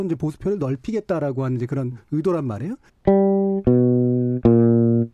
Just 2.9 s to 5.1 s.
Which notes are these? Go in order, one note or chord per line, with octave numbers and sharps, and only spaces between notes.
G3
B2
A#2